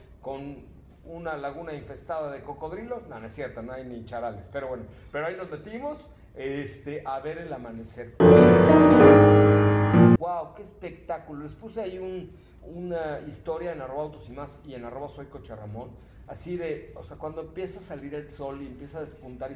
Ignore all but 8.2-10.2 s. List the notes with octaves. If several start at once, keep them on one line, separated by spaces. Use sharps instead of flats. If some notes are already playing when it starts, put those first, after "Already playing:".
Already playing: F#1 F2 D3 F3 F#3
D4
B3
D#4
D4
B3
G#1 G#2 D#3 D4
A#2 F3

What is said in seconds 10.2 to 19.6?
¡Wow! ¡Qué espectáculo! Les puse ahí una historia en arroba autos y más y en arroba soy Ramón, así de, o sea, cuando empieza a salir el sol y empieza a despuntar y